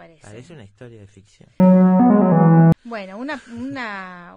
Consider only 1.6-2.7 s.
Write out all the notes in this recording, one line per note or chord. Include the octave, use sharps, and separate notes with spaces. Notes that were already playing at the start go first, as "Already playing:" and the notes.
Already playing: F#3
B3
G#3
F#3
E3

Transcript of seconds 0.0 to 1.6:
parece? Parece una historia de ficción.